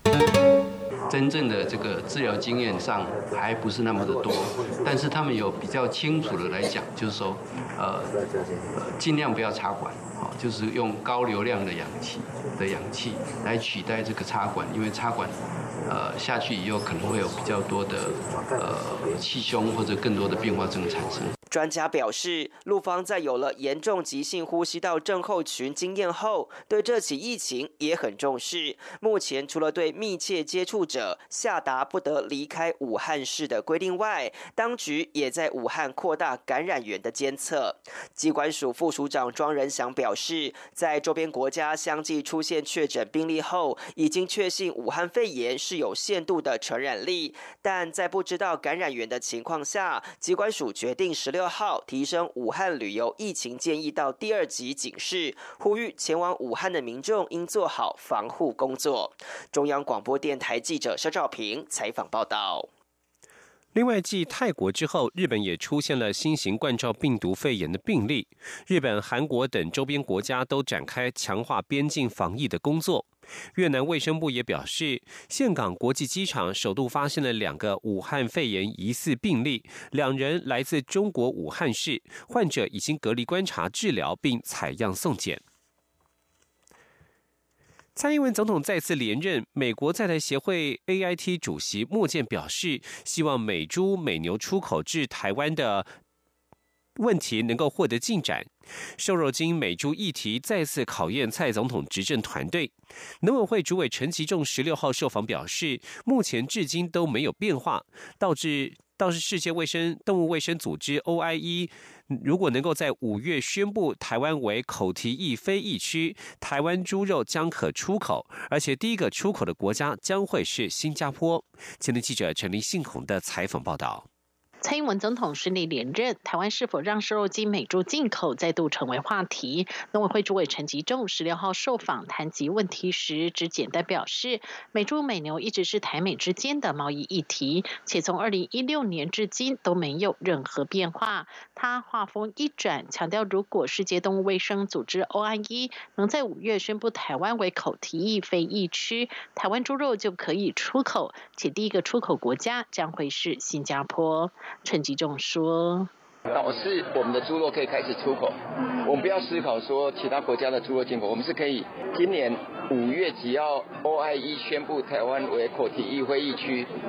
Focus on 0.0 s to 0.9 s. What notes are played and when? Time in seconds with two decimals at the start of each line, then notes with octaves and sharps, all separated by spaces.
0.06 A3
0.13 D3
0.20 A#3
0.27 A3
0.34 C#4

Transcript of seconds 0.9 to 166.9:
真正的这个治疗经验上还不是那么的多。但是他们有比较清楚的来讲，就是说，呃，尽量不要插管，好，就是用高流量的氧气的氧气来取代这个插管，因为插管，呃，下去以后可能会有比较多的呃气胸或者更多的变化症产生。”专家表示，陆方在有了严重急性呼吸道症候群经验后，对这起疫情也很重视。目前除了对密切接触者下达不得离开武汉市的规定外，当局也在武汉扩大感染源的监测。机关署副署长庄仁祥表示，在周边国家相继出现确诊病例后，已经确信武汉肺炎是有限度的传染力，但在不知道感染源的情况下，机关署决定十六。号提升武汉旅游疫情建议到第二级警示，呼吁前往武汉的民众应做好防护工作。中央广播电台记者肖兆平采访报道。另外，继泰国之后，日本也出现了新型冠状病毒肺炎的病例。日本、韩国等周边国家都展开强化边境防疫的工作。越南卫生部也表示，岘港国际机场首度发现了两个武汉肺炎疑似病例，两人来自中国武汉市，患者已经隔离观察治疗，并采样送检。蔡英文总统再次连任，美国在台协会 AIT 主席莫健表示，希望美猪美牛出口至台湾的 问题能够获得进展。瘦肉精美猪议题再次考验蔡总统执政团队。农委会主委陈其仲十六号受访表示，目前至今都没有变化，导致。倒是世界卫生动物卫生组织 OIE，如果能够在五月宣布台湾为口蹄疫非疫区，台湾猪肉将可出口，而且第一个出口的国家将会是新加坡。前天记者陈林信孔的采访报道。蔡英文总统顺利连任，台湾是否让瘦肉精美猪进口再度成为话题？农委会主委陈吉仲十六号受访谈及问题时，只简单表示，美猪美牛一直是台美之间的贸易议题，且从二零一六年至今都没有任何变化。他话锋一转，强调如果世界动物卫生组织 OIE 能在五月宣布台湾为口蹄疫非疫区，台湾猪肉就可以出口，且第一个出口国家将会是新加坡。陈吉仲说：“导致我们的猪肉可以开始出口，我们不要思考说其他国家的猪肉进口，我们是可以。今年 五月只要 OIE 宣布台湾为口蹄疫会议区，